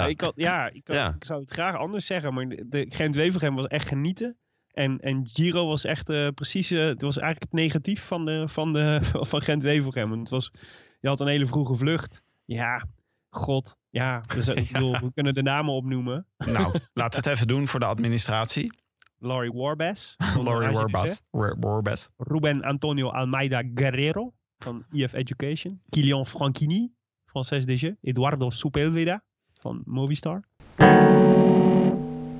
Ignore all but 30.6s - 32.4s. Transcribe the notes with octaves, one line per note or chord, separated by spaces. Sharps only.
D3 D#3 F#3 G3 A#3 B3 A4 C#5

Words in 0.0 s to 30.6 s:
Ik, had, ja, ik, had- Ja. ik zou het graag anders zeggen. Maar de, de Gent-Wevelgem was echt genieten. En, en Giro was echt eh, precies... eh, het was eigenlijk het negatief van, de, van, de, van Gent-Wevelgem. Want Het was, je had een hele vroege vlucht. Ja, god. Ja, dus, ik bedoel, we kunnen de namen opnoemen. Nou, laten we het even doen voor de administratie. Laurie Warbas. van Laurie AG Warbas. War- Warbas. Ruben Antonio Almeida Guerrero van IF Education. Kilian Franchini, Frances DG. Eduardo Sepulveda van Movistar.